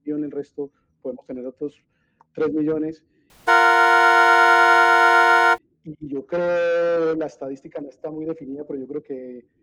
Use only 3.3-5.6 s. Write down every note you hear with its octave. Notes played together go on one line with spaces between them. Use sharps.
F4 A#4 F#5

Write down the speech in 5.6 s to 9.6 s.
Y yo creo, la estadística no está muy definida, pero yo creo que